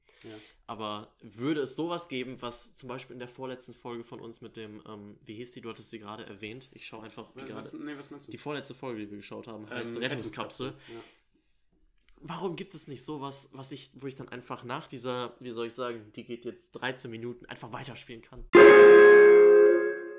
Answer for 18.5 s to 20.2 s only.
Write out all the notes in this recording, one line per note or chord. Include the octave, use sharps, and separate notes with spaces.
F4 G#4 C5 C#5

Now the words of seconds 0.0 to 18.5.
ja. Aber würde es sowas geben, was zum Beispiel in der vorletzten Folge von uns mit dem, ähm, wie hieß die, du hattest sie gerade erwähnt, ich schaue einfach die Was, gerade. nee, was meinst du? Die vorletzte Folge, die wir geschaut haben, heißt Ähm, Rettungskapsel. Ja. Warum gibt es nicht sowas, was ich, wo ich dann einfach nach dieser, wie soll ich sagen, die geht jetzt 13 Minuten, einfach weiterspielen kann?